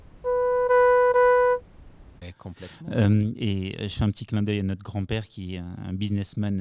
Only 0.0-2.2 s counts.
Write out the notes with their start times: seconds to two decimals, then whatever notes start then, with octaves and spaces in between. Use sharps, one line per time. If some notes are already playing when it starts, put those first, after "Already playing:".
0.25 B4
0.69 B4
1.14 B4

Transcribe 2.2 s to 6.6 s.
Ah, complètement. Euh, et je fais un petit clin d'œil à notre grand-père qui est un, businessman